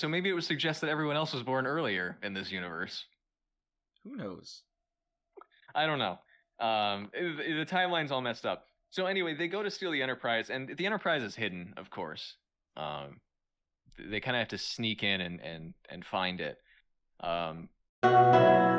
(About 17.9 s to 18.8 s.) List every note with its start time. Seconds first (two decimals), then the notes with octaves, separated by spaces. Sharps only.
18.03 B2 F#4
18.33 F#3 E4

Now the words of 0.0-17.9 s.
So maybe it would suggest that everyone else was born earlier in this universe. Who knows? I don't know. Um, the timeline's all messed up. So anyway, they go to steal the Enterprise, and the Enterprise is hidden, of course. Um, they kind of have to sneak in and and and find it, um,